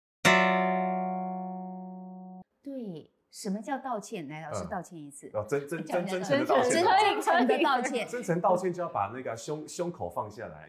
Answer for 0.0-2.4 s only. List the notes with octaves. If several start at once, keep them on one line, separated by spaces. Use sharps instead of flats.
F#3 F4 D5 E5